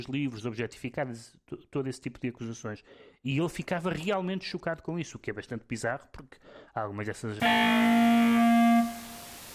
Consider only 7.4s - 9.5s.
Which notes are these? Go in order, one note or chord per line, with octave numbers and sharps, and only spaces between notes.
A#3 A5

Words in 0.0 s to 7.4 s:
livros, objetificadas, todo esse tipo de acusações. E ele ficava realmente chocado com isso, o que é bastante bizarro, porque algumas dessas